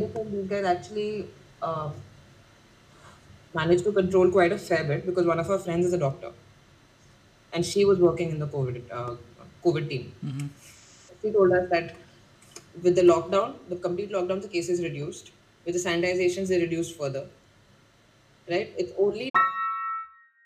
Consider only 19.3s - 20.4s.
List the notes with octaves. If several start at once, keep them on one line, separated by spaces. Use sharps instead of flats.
C#6 E6 A#6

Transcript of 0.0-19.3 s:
of it, these guys actually uh, managed to control quite a fair bit because one of our friends is a doctor, and she was working in the COVID uh, COVID team. hmm She told us that with the lockdown, the complete lockdown, the cases reduced. With the sanitizations, they reduced further. Right? It's only